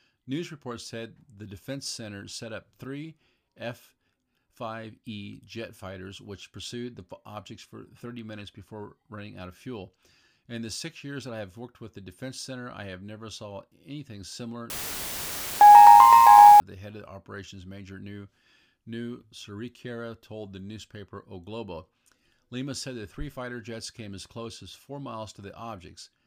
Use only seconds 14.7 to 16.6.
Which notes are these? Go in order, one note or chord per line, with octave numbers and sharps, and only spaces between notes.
G#5
A#5
A#5
C6
A#5
G#5
G#5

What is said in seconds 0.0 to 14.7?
News reports said the Defense Center set up three F 5E jet fighters, which pursued the objects for 30 minutes before running out of fuel. In the six years that I have worked with the Defense Center, I have never saw anything similar.